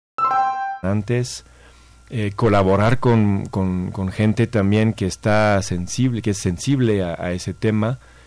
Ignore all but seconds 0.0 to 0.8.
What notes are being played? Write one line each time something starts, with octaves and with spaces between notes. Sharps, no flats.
E6
C6
G5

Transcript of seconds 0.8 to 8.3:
antes, eh, colaborar con, con, gente también que está sensible, que es sensible a, ese tema